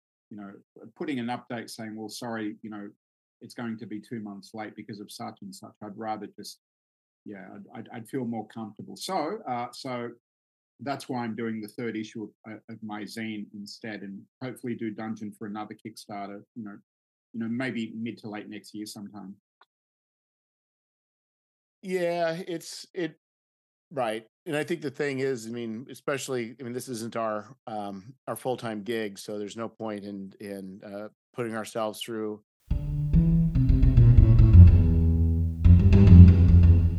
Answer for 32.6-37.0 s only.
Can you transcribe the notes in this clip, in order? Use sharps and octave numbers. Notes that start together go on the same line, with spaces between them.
D3
E3
C3
C3
C3
A#2
A2
A2
F2
E2
F2
G2
G2
F2
E2
F2
E2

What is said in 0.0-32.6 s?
you know, putting an update saying, well, sorry, you know, it's going to be two months late because of such and such. I'd rather just yeah, I'd, I'd, feel more comfortable. So, uh, so that's why I'm doing the third issue of, uh, of, my zine instead, and hopefully do Dungeon for another Kickstarter. You know, you know, maybe mid to late next year sometime. Yeah, it's it right, and I think the thing is, I mean, especially, I mean, this isn't our um our full time gig, so there's no point in in uh, putting ourselves through.